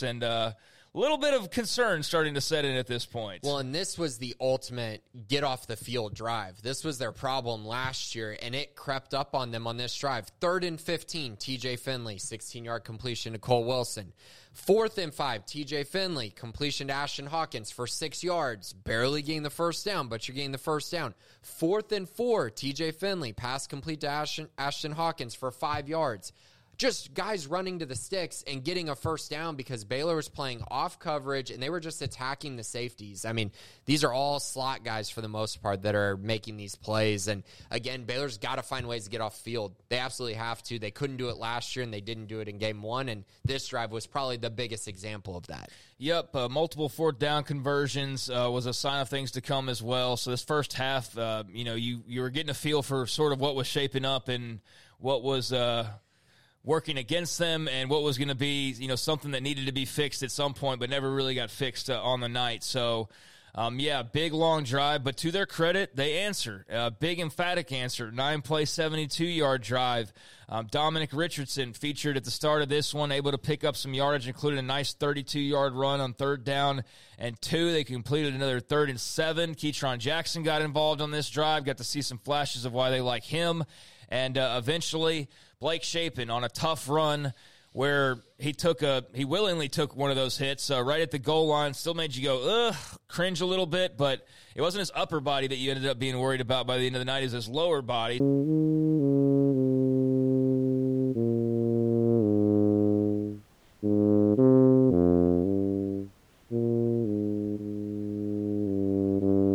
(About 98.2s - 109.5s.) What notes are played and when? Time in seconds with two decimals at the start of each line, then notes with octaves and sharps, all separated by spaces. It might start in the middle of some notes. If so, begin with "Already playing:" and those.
Already playing: C#3
98.46 D#3
99.00 C#3
99.53 C3
101.15 A#2
102.23 G#2
103.83 G#2
104.38 C3
104.91 F2
105.45 G2
106.51 A#2
107.06 G#2
107.59 G#2
108.67 G2
109.21 G2